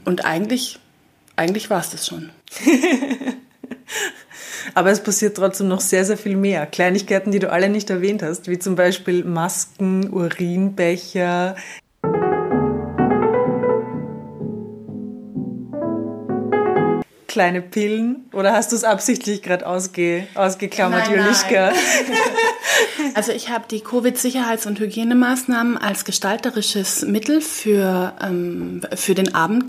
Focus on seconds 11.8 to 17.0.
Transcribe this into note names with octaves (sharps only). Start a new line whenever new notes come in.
F#2 E3 G#3 A4
G#4
F#4
G#4
E2 D3 A3 G#4
C#2 B2 F#3 A3 F#4
G#4
A4
B4
B2 F#3 A3 B4
B4
A4
F#2 D3 A3
A2 F#3 A3 G#4
G#2 G#3 B3
C#2 B2 F#3 B3
D4
A2 G#3 B3 E4
A2 G#3 B3 F#4
G#4
F#4
G#2 E3 B3 G#4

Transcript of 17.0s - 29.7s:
kleine Pillen? Oder hast du es absichtlich gerade ausge, ausgeklammert, nein, Julischka? Nein. Also ich habe die Covid-Sicherheits- und Hygienemaßnahmen als gestalterisches Mittel für, ähm, für den Abend